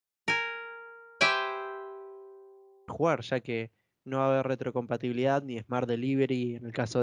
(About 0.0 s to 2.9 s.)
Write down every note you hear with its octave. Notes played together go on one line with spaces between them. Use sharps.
A#4 G#5
G4 B4 C5 E5 G5 G#5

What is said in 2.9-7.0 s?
jugar, ya que no va a haber retrocompatibilidad ni Smart Delivery en el caso